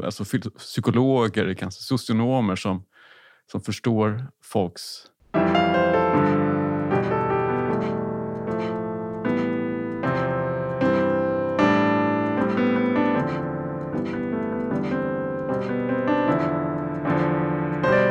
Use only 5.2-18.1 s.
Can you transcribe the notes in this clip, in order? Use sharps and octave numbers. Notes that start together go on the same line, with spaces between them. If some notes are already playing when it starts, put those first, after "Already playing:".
F2 E3 G3 E5
F5
C5
A4
G2 D3 F3
E2 B2 G3 G4
A4
G4
B3
E2 B2 G3 A3
A2 F3 A3
A2 E3 G3 B3
E2 C3 F3 C4
G2 E3 G3 C4
A2 E3 G3 D4
A2 G3 C4
B3
B3
D4
E2 D3 F3 C4
G2 E3 G3 B3
B3
A3
B3
E2 D3 G3 B3
C4
B2 G3 C4
B3
C4
D4
E2 D3 F3 E4
E2 D3 F3
B2 C5
G3 D5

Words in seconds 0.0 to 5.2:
Alltså psykologer, kanske socionomer som, som förstår folks